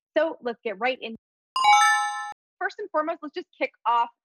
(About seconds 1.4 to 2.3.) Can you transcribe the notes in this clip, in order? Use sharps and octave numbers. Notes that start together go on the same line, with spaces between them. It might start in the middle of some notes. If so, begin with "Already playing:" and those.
C6
G#5
E6
A6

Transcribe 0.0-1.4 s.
So let's get right in.